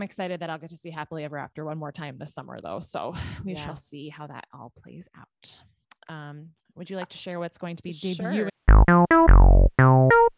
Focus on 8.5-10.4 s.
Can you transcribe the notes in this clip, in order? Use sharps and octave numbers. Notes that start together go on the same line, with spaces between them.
G#1
F3
E4
F#1
C3
A#4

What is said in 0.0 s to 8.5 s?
excited that I'll get to see Happily Ever After one more time this summer, though. So we yeah. shall see how that all plays out. Um, would you like to share what's going to be debuting sure.